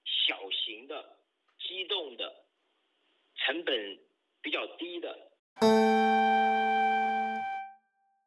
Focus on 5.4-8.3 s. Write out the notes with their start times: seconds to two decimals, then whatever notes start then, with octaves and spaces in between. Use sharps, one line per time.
5.62 A3 G5